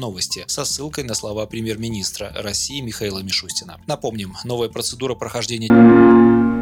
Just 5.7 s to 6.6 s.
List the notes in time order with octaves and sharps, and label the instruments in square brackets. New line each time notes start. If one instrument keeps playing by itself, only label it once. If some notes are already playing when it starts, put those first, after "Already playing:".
Already playing: [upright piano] A#2 A#3 C#4 F4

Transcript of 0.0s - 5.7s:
Новости со ссылкой на слова премьер-министра России Михаила Мишустина. Напомним, новая процедура прохождения